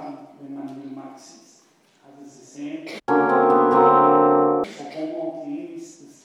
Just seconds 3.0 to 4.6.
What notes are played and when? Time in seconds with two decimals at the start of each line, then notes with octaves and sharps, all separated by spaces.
3.08 D3 F#3 A#3 C#4
3.29 C4
3.50 B3
3.71 D3 F#3 A#3 C4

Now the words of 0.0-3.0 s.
ein, wenn man will, Marxist. Also Sie sehen,